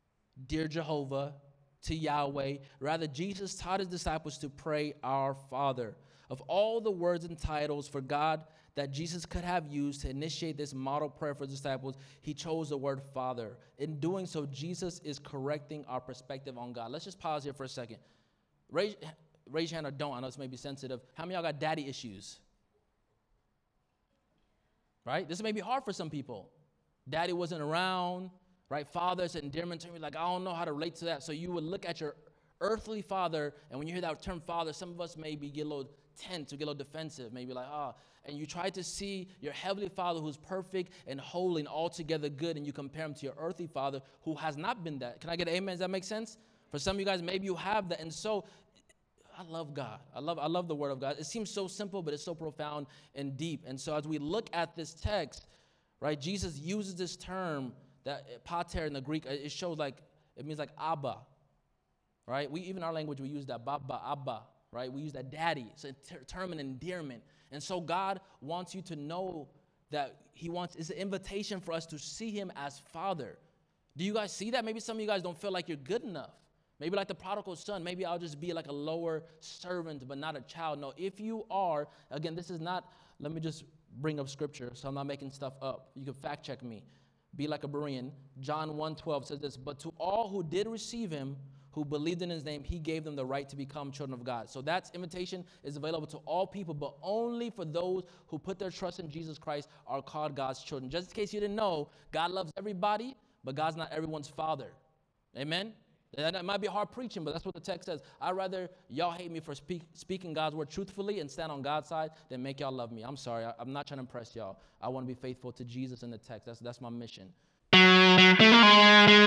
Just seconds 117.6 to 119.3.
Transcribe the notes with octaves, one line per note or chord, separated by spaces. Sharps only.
F#3
F#3
A3
A#3
G#3
G#3